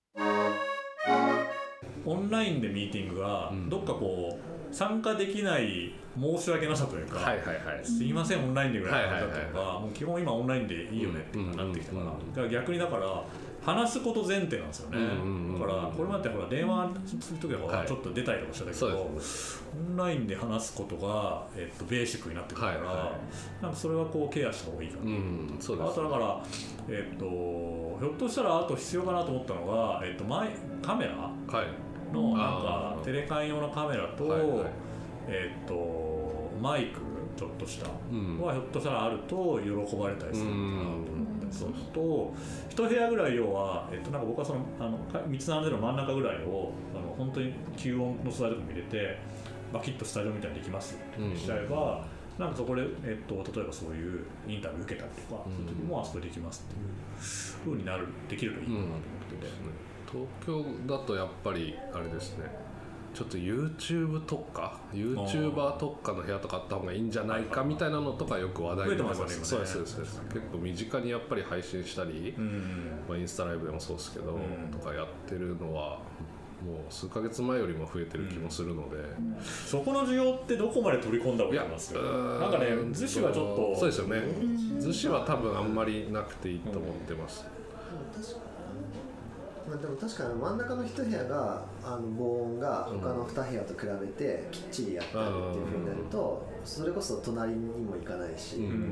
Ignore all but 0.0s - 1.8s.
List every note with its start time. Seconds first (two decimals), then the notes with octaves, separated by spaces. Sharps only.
0.16 G#2 G#3 D#4 C#5
0.98 D#5
1.05 A#2 G#3 C#4 F#5
1.26 D#5
1.49 C#5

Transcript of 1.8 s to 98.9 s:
オンラインでミーティングがどっかこう参加できない申し訳なさというか、はいはいはい。すいませんオンラインでぐらいの感じだったのが、はいはい。もう基本今オンラインでいいよねってなってきたから,、から逆にだから話すこと前提なんですよね、だからこれまでほら電話する時はちょっと出たりとかしたけど、そうですオンラインで話すことが、えっと、ベーシックになってくるから、はいはなんかそれはこうケアした方がいいかな、うんそうです。あとだから、えっと、ひょっとしたらあと必要かなと思ったのが、えっと、前カメラはいのなんあー。かテレカン用のカメラと,、はいはい。えっとマイクちょっとしたうん。はひょっとしたらあると喜ばれたりするのかなと思ったりすると 一部屋ぐらい要は、えっと、なんか僕はそのあのか3つ並んでる真ん中ぐらいをあの本当に吸音の素材とかも入れて バキッとスタジオみたいにできますってしちゃえば、なんかそこで、えっと、例えばそういうインタビュー受けたりとか、うん。そういう時もあそこでできますっていうふうになるできるといいかなと思ってて。東京だとやっぱりあれですね。ちょっと YouTube 特化 YouTuber 特化の部屋とかあった方がいいんじゃないかみたいなのとかよく話題になりますね。そうですそうです。結構身近にやっぱり配信したり、うん。まあ、インスタライブでもそうですけど、うん。とかやってるのはもう数ヶ月前よりも増えてる気もするので、そこの需要ってどこまで取り込んだ方がいいと思いますようーなんかね逗子はちょっと。そうですよね。逗子は多分あんまりなくていいと思ってます、まあ、でも確かに真ん中の一部屋があの防音が他の二部屋と比べてきっちりやってあるっていうふうになるとそれこそ隣にも行かないし、うん。